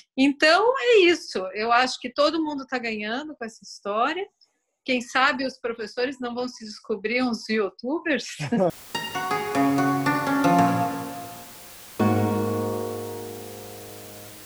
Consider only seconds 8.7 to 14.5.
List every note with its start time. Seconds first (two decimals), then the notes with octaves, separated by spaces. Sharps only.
8.95 A#5
9.15 F#4
9.31 G#4
9.55 C#3
9.78 F#4
10.06 D4
10.27 C#4
10.44 F3
10.58 A#2
11.99 G#2 A#3 F#4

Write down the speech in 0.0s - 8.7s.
Então, é isso. Eu acho que todo mundo está ganhando com essa história. Quem sabe os professores não vão se descobrir uns youtubers?